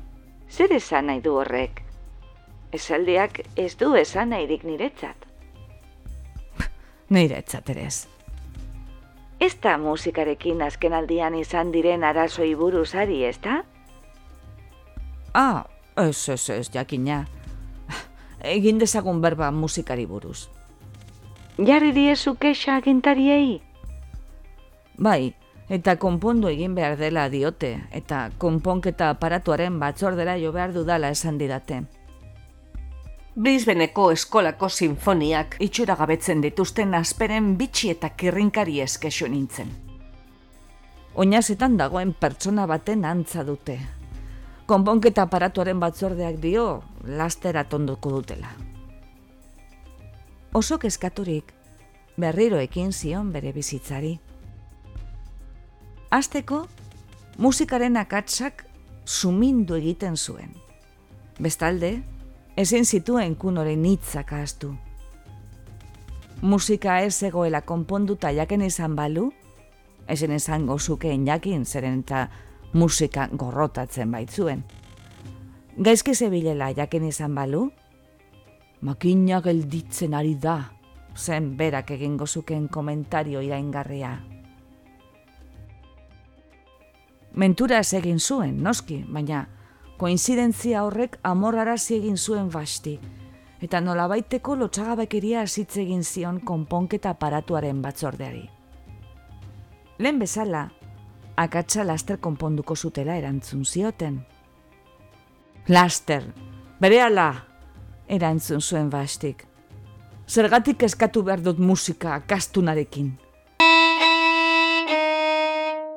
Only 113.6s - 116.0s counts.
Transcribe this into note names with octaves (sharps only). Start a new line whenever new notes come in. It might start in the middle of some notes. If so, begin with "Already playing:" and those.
Already playing: E4
E4
D#4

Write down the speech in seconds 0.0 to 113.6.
Zer esan nahi du horrek? Esaldiak ez du esan nahirik niretzat. niretzat ere ez. Ez da musikarekin azken aldian izan diren arazoi buruzari, ez da? Ah, ez, ez, ez, jakina. Egin dezagun berba musikari buruz. Jarri diezu kexa agintariei? Bai, eta konpondu egin behar dela diote, eta konponketa aparatuaren batzordera jo behar dudala esan didate. Brisbeneko eskolako sinfoniak itxura gabetzen dituzten asperen bitxi eta kirrinkari eskexo nintzen. Oinazetan dagoen pertsona baten antza dute. Konponketa aparatuaren batzordeak dio, lastera tonduko dutela. Oso kezkaturik, berriro ekin zion bere bizitzari. Azteko, musikaren akatsak sumindu egiten zuen. Bestalde, ezin zituen kunoren hitzak ahaztu. Musika ez egoela konponduta jaken izan balu, ezen esango zukeen jakin zeren eta musika gorrotatzen baitzuen. Gaizki zebilela jaken izan balu, makina gelditzen ari da, zen berak egingo zuken komentario iraingarria. Mentura egin zuen, noski, baina koinzidentzia horrek amorrarazi egin zuen basti, eta nolabaiteko lotxagabekeria azitze egin zion konponketa aparatuaren batzordeari. Lehen bezala, akatsa laster konponduko zutela erantzun zioten. Laster, bere ala, erantzun zuen bastik. Zergatik eskatu behar dut musika kastunarekin.